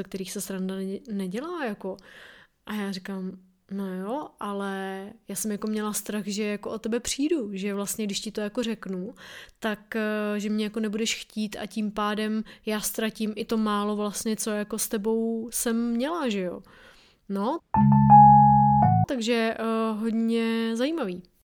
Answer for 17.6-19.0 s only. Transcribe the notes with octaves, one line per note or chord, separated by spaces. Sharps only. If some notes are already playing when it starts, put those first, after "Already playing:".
C#2 C#3 G#3 A5
A5
G#5
A2 E3 A3 F#5